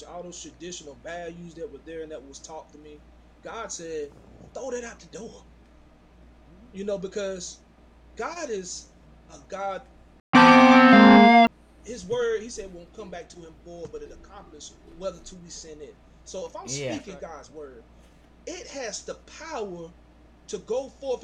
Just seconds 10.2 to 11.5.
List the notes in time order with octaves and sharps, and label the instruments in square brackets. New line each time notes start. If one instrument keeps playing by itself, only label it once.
[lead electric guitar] B3 [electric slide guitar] C4 C5 A5 [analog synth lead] D6
[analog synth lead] G#3 [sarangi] A#3 [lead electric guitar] F5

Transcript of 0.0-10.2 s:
all those traditional values that were there and that was taught to me. God said, throw that out the door. You know, because God is a God,